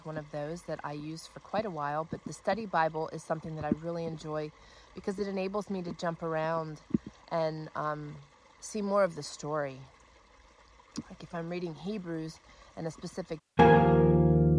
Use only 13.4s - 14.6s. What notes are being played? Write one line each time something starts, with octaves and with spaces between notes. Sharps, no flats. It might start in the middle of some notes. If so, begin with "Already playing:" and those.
D#2 F3 A#3 G#5